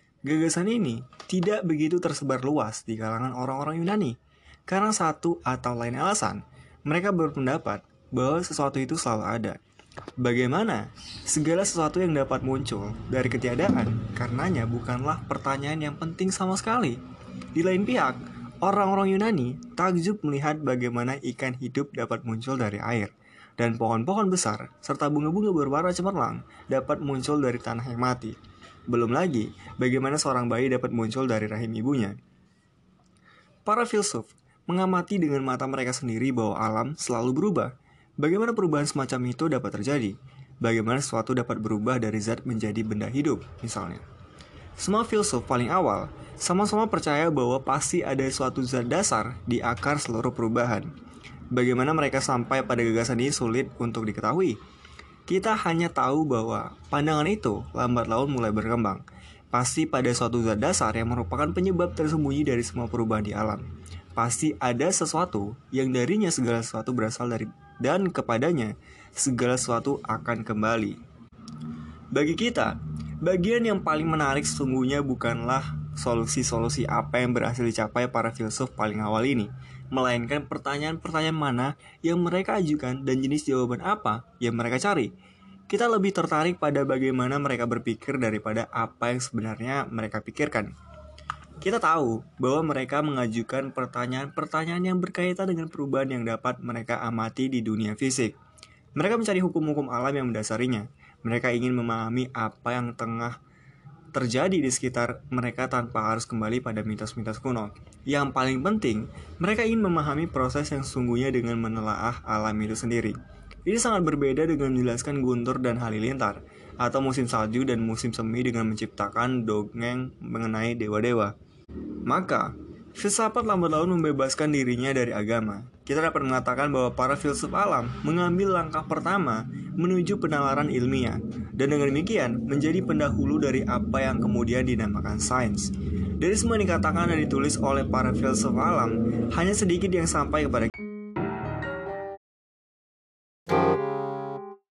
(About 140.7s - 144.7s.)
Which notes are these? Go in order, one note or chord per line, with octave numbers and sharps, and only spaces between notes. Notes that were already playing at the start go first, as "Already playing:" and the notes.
G#3 C#7
B1 E2 G3 A3
D1 D#5
C#5 F6 A#6
G4 D5
F#2 D#3 F3 G#3 G4
C#3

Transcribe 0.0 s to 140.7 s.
Gagasan ini tidak begitu tersebar luas di kalangan orang-orang Yunani, karena satu atau lain alasan, mereka berpendapat bahwa sesuatu itu selalu ada. Bagaimana segala sesuatu yang dapat muncul dari ketiadaan, karenanya bukanlah pertanyaan yang penting sama sekali. Di lain pihak, orang-orang Yunani takjub melihat bagaimana ikan hidup dapat muncul dari air, dan pohon-pohon besar serta bunga-bunga berwarna cemerlang dapat muncul dari tanah yang mati. Belum lagi, bagaimana seorang bayi dapat muncul dari rahim ibunya. Para filsuf mengamati dengan mata mereka sendiri bahwa alam selalu berubah, Bagaimana perubahan semacam itu dapat terjadi? Bagaimana sesuatu dapat berubah dari zat menjadi benda hidup, misalnya? Semua filsuf paling awal sama-sama percaya bahwa pasti ada suatu zat dasar di akar seluruh perubahan. Bagaimana mereka sampai pada gagasan ini sulit untuk diketahui. Kita hanya tahu bahwa pandangan itu lambat laun mulai berkembang. Pasti pada suatu zat dasar yang merupakan penyebab tersembunyi dari semua perubahan di alam. Pasti ada sesuatu yang darinya segala sesuatu berasal dari dan kepadanya segala sesuatu akan kembali. Bagi kita, bagian yang paling menarik sesungguhnya bukanlah solusi-solusi apa yang berhasil dicapai para filsuf paling awal ini, melainkan pertanyaan-pertanyaan mana yang mereka ajukan dan jenis jawaban apa yang mereka cari. Kita lebih tertarik pada bagaimana mereka berpikir daripada apa yang sebenarnya mereka pikirkan. Kita tahu bahwa mereka mengajukan pertanyaan-pertanyaan yang berkaitan dengan perubahan yang dapat mereka amati di dunia fisik. Mereka mencari hukum-hukum alam yang mendasarinya. Mereka ingin memahami apa yang tengah terjadi di sekitar mereka tanpa harus kembali pada mitos-mitos kuno. Yang paling penting, mereka ingin memahami proses yang sungguhnya dengan menelaah alam itu sendiri. Ini sangat berbeda dengan menjelaskan Guntur dan Halilintar, atau musim salju dan musim semi dengan menciptakan dongeng mengenai dewa-dewa. Maka, filsafat lambat laun membebaskan dirinya dari agama. Kita dapat mengatakan bahwa para filsuf alam mengambil langkah pertama menuju penalaran ilmiah, dan dengan demikian menjadi pendahulu dari apa yang kemudian dinamakan sains. Dari semua yang dikatakan dan ditulis oleh para filsuf alam, hanya sedikit yang sampai kepada